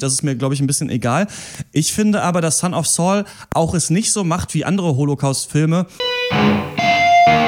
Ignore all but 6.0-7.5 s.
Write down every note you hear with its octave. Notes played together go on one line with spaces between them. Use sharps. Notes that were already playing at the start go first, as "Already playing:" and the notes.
Already playing: B4
F#2 D3 G#3
F#2 D3 G#3 F5
D#3 A#3